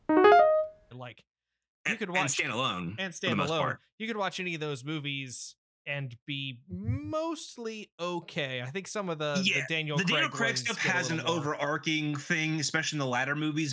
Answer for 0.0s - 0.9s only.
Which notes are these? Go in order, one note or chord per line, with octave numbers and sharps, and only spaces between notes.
D#4
F#4
G#4
F5
D#5